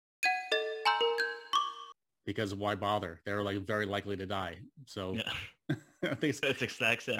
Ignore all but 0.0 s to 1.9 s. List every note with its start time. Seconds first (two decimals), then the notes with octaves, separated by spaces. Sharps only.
0.23 F#5 G#6 D#7
0.52 A4 D#5 A6
0.85 G#5 A#5 C6 E6 G6
1.01 A#4
1.18 G6 G#6
1.53 C#6 D6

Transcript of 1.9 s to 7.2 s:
because why bother? They were like very likely to die. So Yeah. I think it's, same.